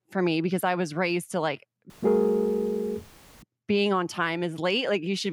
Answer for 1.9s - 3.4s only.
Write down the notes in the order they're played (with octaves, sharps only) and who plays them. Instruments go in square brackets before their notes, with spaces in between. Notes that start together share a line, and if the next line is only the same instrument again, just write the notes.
[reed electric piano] G3 A3 F#4 G#4 A#4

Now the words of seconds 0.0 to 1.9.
for me because I was raised to like,